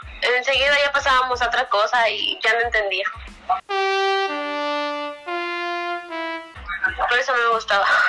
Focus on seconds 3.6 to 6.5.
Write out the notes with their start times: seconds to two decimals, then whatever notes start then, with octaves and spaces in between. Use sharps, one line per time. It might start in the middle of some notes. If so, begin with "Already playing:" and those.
3.70 G4
4.29 D4
5.28 F4
6.10 E4